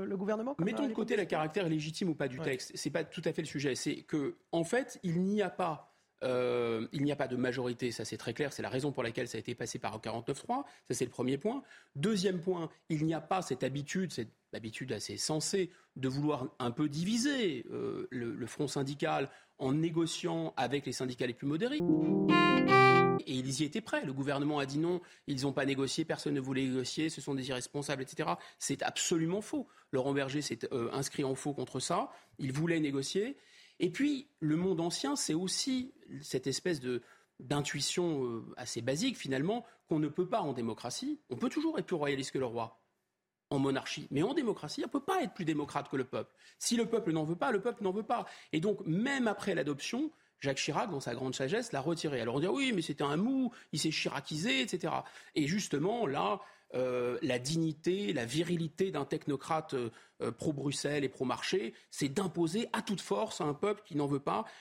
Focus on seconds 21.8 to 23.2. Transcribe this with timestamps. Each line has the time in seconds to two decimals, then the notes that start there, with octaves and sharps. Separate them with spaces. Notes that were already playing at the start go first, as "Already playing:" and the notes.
Already playing: F3
21.88 D#3
22.08 G3
22.28 D#3 F4
22.49 C4
22.68 C3 G4
22.89 F3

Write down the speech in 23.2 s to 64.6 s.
Et ils y étaient prêts. Le gouvernement a dit non, ils n'ont pas négocié, personne ne voulait négocier, ce sont des irresponsables, etc. C'est absolument faux. Laurent Berger s'est euh, inscrit en faux contre ça. Il voulait négocier. Et puis, le monde ancien, c'est aussi cette espèce de d'intuition euh, assez basique finalement qu'on ne peut pas en démocratie. On peut toujours être plus royaliste que le roi en monarchie. Mais en démocratie, on ne peut pas être plus démocrate que le peuple. Si le peuple n'en veut pas, le peuple n'en veut pas. Et donc, même après l'adoption, Jacques Chirac, dans sa grande sagesse, l'a retiré. Alors on dit oui, mais c'était un mou, il s'est chiracisé, etc. Et justement, là, euh, la dignité, la virilité d'un technocrate euh, pro-Bruxelles et pro-marché, c'est d'imposer à toute force à un peuple qui n'en veut pas